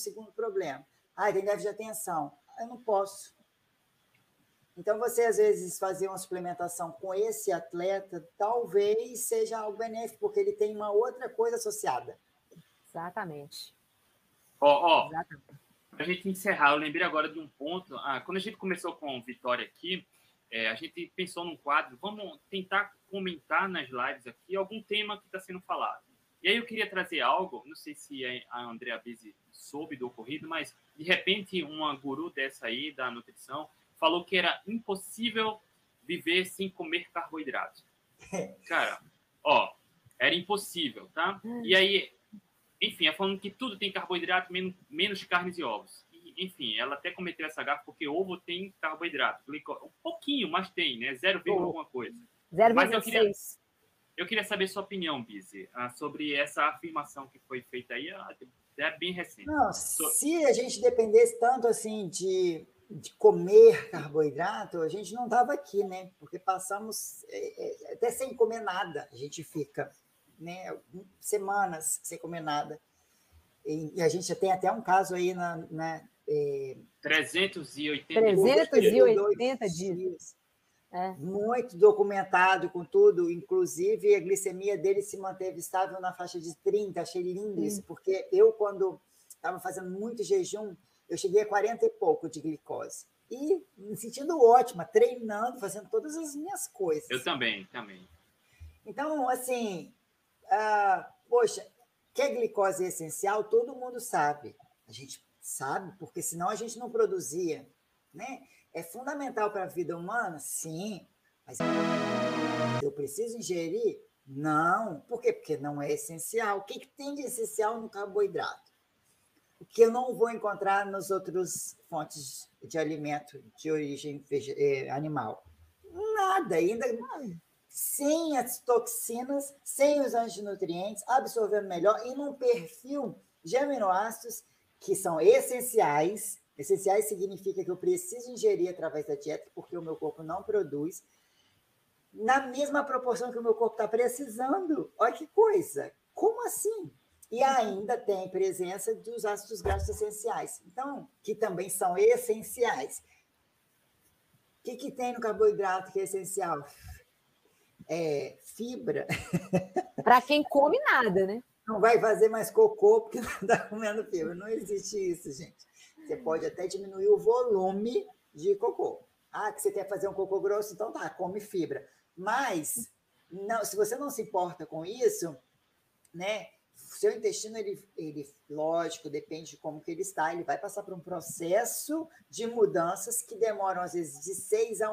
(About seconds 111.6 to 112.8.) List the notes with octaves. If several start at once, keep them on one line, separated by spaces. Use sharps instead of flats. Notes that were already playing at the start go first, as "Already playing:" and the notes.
Already playing: E3 G#3 B3 E4 D#5 E5
B2 A#3 D#4